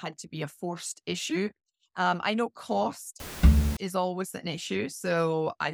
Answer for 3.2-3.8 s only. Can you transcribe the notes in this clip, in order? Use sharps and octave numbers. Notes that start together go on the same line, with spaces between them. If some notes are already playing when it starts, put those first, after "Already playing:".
D2